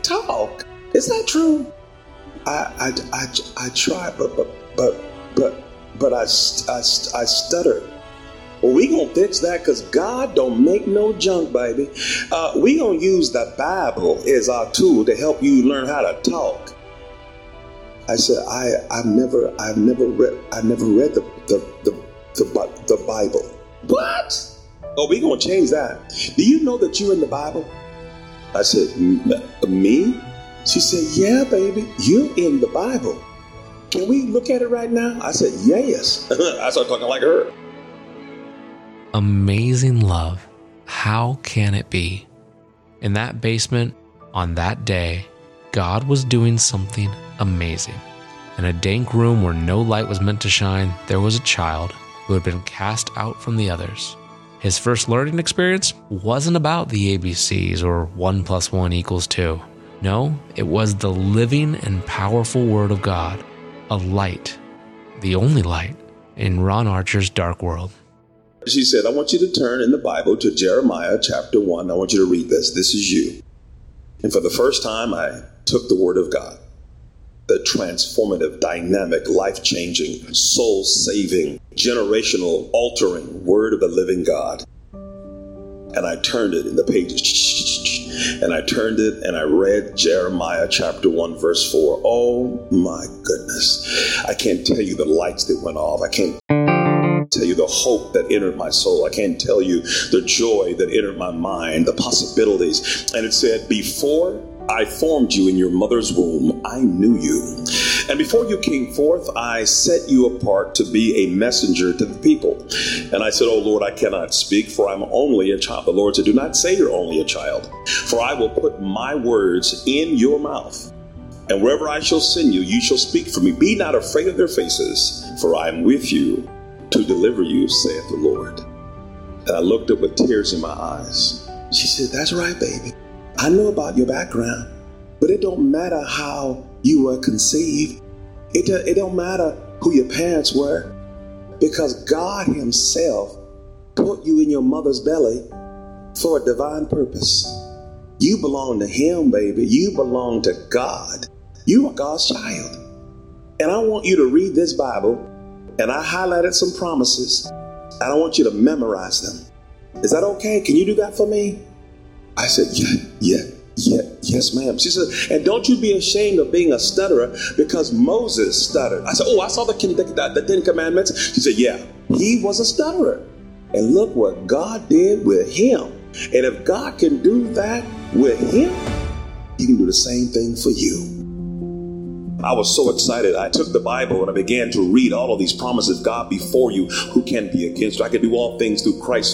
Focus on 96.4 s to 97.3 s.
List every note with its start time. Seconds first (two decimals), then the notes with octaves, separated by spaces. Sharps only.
96.50 D3
96.68 F3 G4
96.86 D3
97.03 F3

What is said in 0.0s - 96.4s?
talk. Is that true? I, I, I, I tried, but, but, but, but, but I, I, I stuttered. Well, we gonna fix that because God don't make no junk, baby. Uh, we gonna use the Bible as our tool to help you learn how to talk. I said, I, I've never, I've never read, I never read the, the, the, the, the Bible. What? Oh, we gonna change that. Do you know that you're in the Bible? I said, me? She said, yeah, baby, you're in the Bible. Can we look at it right now? I said, yes. I started talking like her amazing love. How can it be? In that basement, on that day, God was doing something amazing. In a dank room where no light was meant to shine, there was a child who had been cast out from the others. His first learning experience wasn't about the ABCs or 1 plus 1 equals 2. No, it was the living and powerful Word of God, a light, the only light in Ron Archer's dark world. She said, I want you to turn in the Bible to Jeremiah chapter 1. I want you to read this. This is you. And for the first time, I took the Word of God, the transformative, dynamic, life changing, soul saving, generational, altering Word of the living God. And I turned it in the pages and I turned it and I read Jeremiah chapter 1, verse 4. Oh my goodness. I can't tell you the lights that went off. I can't